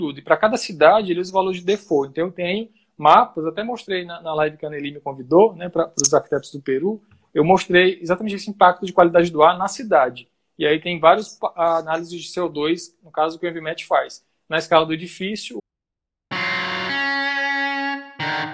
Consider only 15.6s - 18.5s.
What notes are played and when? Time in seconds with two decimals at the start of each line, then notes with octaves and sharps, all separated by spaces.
16.32 F#3 F4
16.89 C#4
18.20 D3 D#3